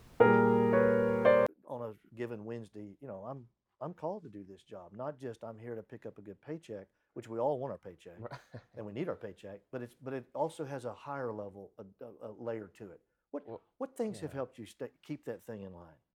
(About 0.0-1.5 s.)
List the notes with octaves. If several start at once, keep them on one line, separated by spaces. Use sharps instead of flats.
A#2 G3 G#4 A#4
B4 C#5
C5 D5